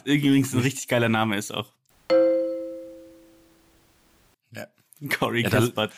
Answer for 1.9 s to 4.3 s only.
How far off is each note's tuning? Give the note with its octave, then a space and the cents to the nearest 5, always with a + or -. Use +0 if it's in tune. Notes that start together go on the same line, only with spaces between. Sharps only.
E4 +0 C5 +0